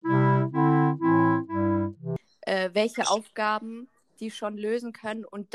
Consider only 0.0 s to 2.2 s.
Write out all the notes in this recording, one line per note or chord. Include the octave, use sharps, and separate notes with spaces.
C3 G3 E4
D3 C4 E4
A2 E3 C4 E4
G2 G3 E4
C3 E3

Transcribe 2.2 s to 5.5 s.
äh, welche Aufgaben die schon lösen können und